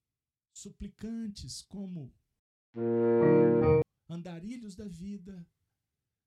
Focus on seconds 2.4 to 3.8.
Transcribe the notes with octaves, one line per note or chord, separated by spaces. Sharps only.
A#2
D3 F#3 D#4
F2 C3 D#3